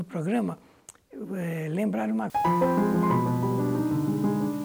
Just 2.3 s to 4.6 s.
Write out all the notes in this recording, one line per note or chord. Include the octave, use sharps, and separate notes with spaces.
G#5
F3 B5
C4 B5
G#3
F3
C6
B2 B5
B2
G3 B5
D4
D#4
D3
G#3
G#3
D4